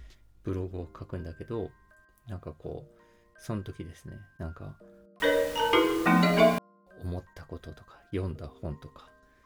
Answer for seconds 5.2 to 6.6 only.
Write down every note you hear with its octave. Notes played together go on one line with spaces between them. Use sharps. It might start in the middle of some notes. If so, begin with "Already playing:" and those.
D4 A#4 B4 C#5 D#5
A#4 A5 A#5
D#4 E4 F#4 G#4 A4 B4
F3 A3 B3 C4 D#4
G#4 D5 D#5 F5
A#3 D#4 A4 E5 F5 C#6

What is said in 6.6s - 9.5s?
思ったこととか、読んだ本とか、